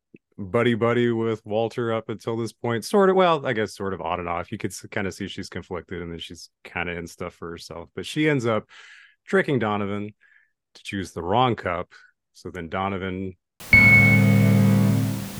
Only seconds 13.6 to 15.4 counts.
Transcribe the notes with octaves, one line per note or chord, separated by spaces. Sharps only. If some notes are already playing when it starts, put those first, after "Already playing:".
C2 A2 D3 A3 C#7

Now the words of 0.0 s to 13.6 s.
buddy buddy with Walter up until this point. Sort of, well, I guess sort of on and off. You could kind of see she's conflicted and then she's kind of in stuff for herself. But she ends up tricking Donovan to choose the wrong cup. So then Donovan